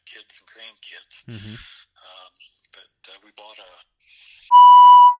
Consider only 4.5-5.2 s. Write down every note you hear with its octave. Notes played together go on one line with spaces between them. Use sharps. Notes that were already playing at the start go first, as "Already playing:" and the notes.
B5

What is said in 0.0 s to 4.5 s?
kids and grandkids. Mm-hmm. Um, but uh, we bought a